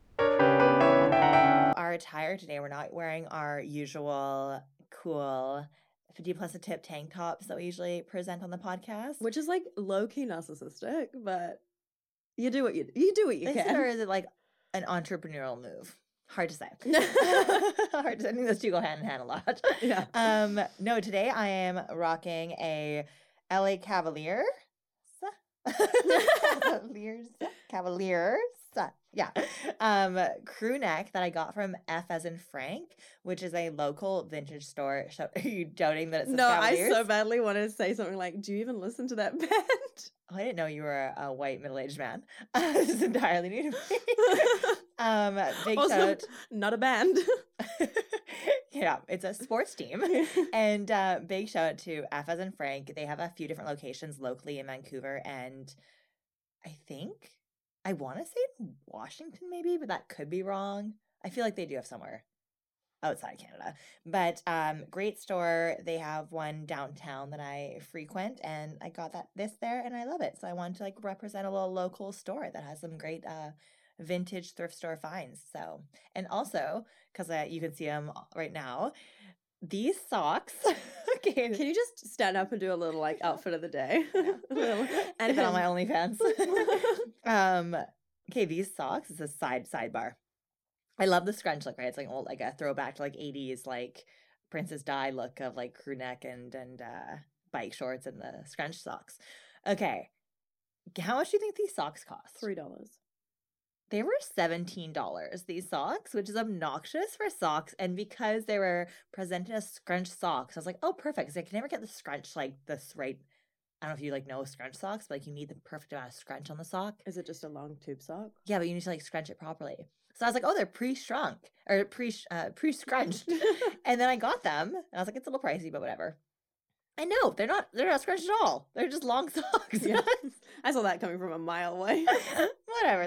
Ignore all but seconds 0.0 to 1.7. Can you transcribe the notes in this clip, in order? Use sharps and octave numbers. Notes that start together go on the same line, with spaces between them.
D4 A#4 C#5
C#3 G4 B4
B3 G4 B4
E3 C#5 E5
D3
E5 G5
D3 F#5 A#5
E5 G5
C#4